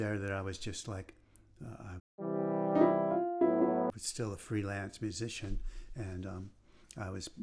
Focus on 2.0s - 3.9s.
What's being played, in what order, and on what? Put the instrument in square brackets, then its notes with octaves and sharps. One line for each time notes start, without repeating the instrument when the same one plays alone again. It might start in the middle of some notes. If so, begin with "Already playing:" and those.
[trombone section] C3 E3 G3
[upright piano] D#4
E4
F4
[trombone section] A2 F#3 B3 [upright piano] E4
[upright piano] E4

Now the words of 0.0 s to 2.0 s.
there that I was just like, uh, I